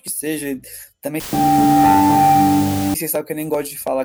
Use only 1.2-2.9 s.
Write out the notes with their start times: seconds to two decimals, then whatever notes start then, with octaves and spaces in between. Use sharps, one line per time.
1.33 D3 G5
1.58 D3 G5
1.77 G5
1.83 G2 A5
2.09 D3 G5
2.35 G2
2.60 G2